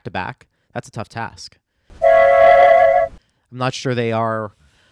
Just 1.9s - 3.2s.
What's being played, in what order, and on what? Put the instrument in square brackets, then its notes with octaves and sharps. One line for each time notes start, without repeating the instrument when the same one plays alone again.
[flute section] C#5 E5 F5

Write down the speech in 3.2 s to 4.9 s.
I'm not sure they are